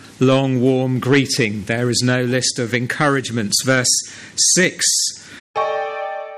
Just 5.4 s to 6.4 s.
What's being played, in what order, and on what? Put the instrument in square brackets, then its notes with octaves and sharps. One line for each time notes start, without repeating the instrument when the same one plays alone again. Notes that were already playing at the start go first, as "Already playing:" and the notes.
[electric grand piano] A4 D#5 G5 [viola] D5 [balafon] G#5 C#6